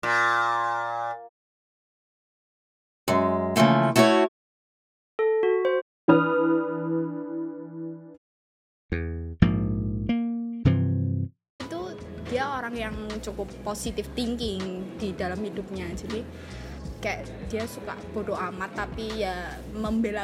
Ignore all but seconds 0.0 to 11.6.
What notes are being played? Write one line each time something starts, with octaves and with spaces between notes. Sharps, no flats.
A#2
F#2 G#3
C#3 E3 F3 A3 A#3
A3 E4 F#4 C5 C#5
A4
F#4
C5
E3 D4 B4 D#6 F6
E2
A#1 G#2 F3 A#3
A#3
G2 C3 E3 F3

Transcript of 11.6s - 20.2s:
itu dia orang yang cukup positive thinking di dalam hidupnya. Jadi kayak dia suka bodoh amat tapi ya membela